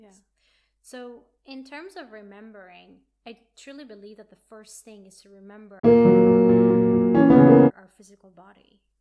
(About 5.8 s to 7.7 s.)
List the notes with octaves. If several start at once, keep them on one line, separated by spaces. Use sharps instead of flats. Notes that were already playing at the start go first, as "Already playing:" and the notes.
A#2 A#3
F#3
A#2
A#2
A#2
A#2
E3 C#4
B3
C#3
A#3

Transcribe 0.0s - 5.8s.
Yeah. So, in terms of remembering, I truly believe that the first thing is to remember